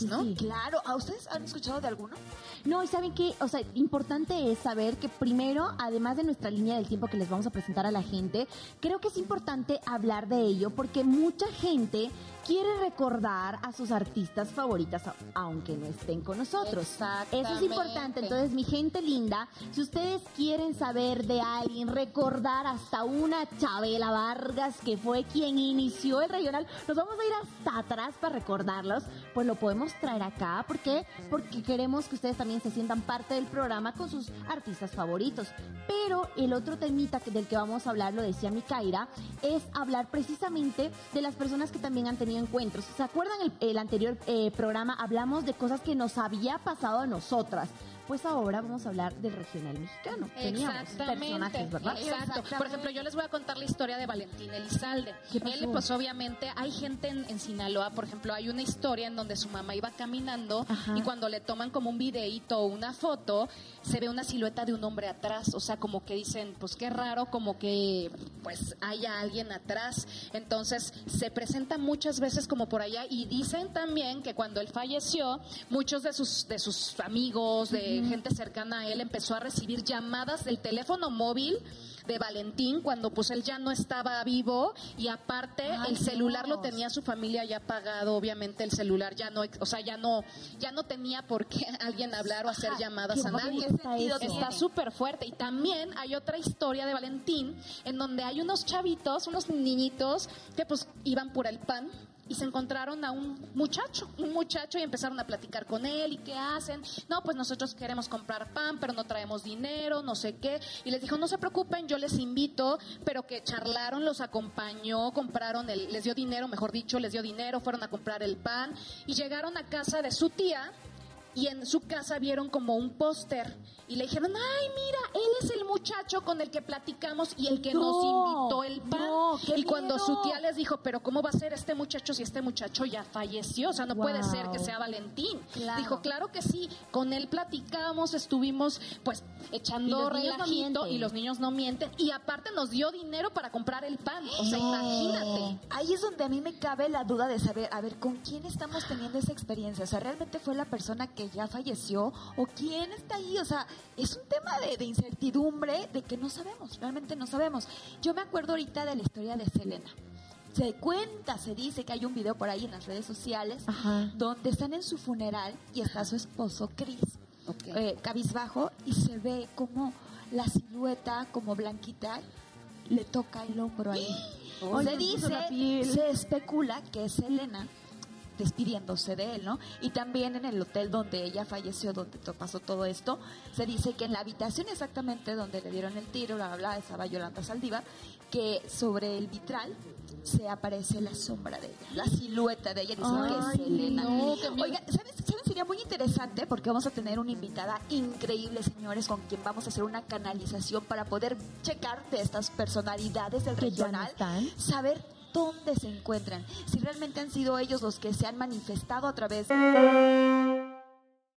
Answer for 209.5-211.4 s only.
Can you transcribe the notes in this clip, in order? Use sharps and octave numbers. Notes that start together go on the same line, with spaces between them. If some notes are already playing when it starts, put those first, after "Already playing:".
Already playing: C#4
C4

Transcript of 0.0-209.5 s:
Sí, sí, ¿no? sí. Claro, ¿a ustedes han escuchado de alguno? No, y saben que, o sea, importante es saber que primero, además de nuestra línea del tiempo que les vamos a presentar a la gente, creo que es importante hablar de ello porque mucha gente quiere recordar a sus artistas favoritas aunque no estén con nosotros. Eso es importante. Entonces, mi gente linda, si ustedes quieren saber de alguien, recordar hasta una Chabela Vargas que fue quien inició el regional, nos vamos a ir hasta atrás para recordarlos, pues lo podemos traer acá. ¿Por qué? Porque queremos que ustedes también se sientan parte del programa con sus artistas favoritos. Pero el otro temita del que vamos a hablar, lo decía Mikaira, es hablar precisamente de las personas que también han tenido encuentros. ¿Se acuerdan el, anterior eh, programa? Hablamos de cosas que nos había pasado a nosotras. Pues ahora vamos a hablar del regional mexicano. Teníamos personajes, ¿verdad? Exacto. Por ejemplo, yo les voy a contar la historia de Valentín Elizalde. Él, pues obviamente, hay gente en, en Sinaloa, por ejemplo, hay una historia en donde su mamá iba caminando Ajá. y cuando le toman como un videíto o una foto, se ve una silueta de un hombre atrás. O sea, como que dicen, pues qué raro, como que pues haya alguien atrás. Entonces, se presenta muchas veces como por allá y dicen también que cuando él falleció, muchos de sus, de sus amigos, de gente cercana a él, empezó a recibir llamadas del teléfono móvil de Valentín cuando pues él ya no estaba vivo y aparte Ay, el celular lo tenía su familia ya pagado obviamente el celular ya no o sea ya no ya no tenía por qué alguien hablar o hacer llamadas a nadie. está súper fuerte y también hay otra historia de Valentín en donde hay unos chavitos unos niñitos que pues iban por el pan y se encontraron a un muchacho, un muchacho y empezaron a platicar con él y qué hacen. No, pues nosotros queremos comprar pan, pero no traemos dinero, no sé qué. Y les dijo, no se preocupen, yo les invito, pero que charlaron, los acompañó, compraron, el, les dio dinero, mejor dicho, les dio dinero, fueron a comprar el pan y llegaron a casa de su tía y en su casa vieron como un póster y le dijeron, ay, mira, él es el muchacho con el que platicamos y el que nos No, invitó el pan. no, y cuando miedo. su tía les dijo, pero ¿cómo va a ser este muchacho si este muchacho ya falleció? O sea, no puede ser que sea Valentín. Claro. Dijo, claro que sí, con él platicamos, estuvimos pues echando no relajito y los niños no mienten y aparte nos dio dinero para comprar el pan. O sea, imagínate. Ahí es donde a mí me cabe la duda de saber, a ver, ¿con quién estamos teniendo esa experiencia? O sea, ¿realmente fue la persona que ya falleció? ¿O quién está ahí? O sea, es un tema de, de incertidumbre, de que no sabemos, realmente no sabemos. Yo me acuerdo ahorita de la historia de Selena. Se cuenta, se dice que hay un video por ahí en las redes sociales Ajá. donde están en su funeral y está su esposo Chris, eh, cabizbajo, y se ve como la silueta, como blanquita, le toca el hombro ahí. Se dice, se especula que es Elena despidiéndose de él, ¿no? Y también en el hotel donde ella falleció, donde pasó todo esto, se dice que en la habitación exactamente donde le dieron el tiro, bla, bla, estaba Yolanda Saldívar, que sobre el vitral se aparece la sombra de ella, la silueta de ella, dicen que Ay, es Elena. no. Oiga, ¿sabes, ¿saben? Sería muy interesante porque vamos a tener una invitada increíble, señores, con quien vamos a hacer una canalización para poder checar de estas personalidades del Que regional, saber dónde se encuentran, si realmente han sido ellos los que se han manifestado a través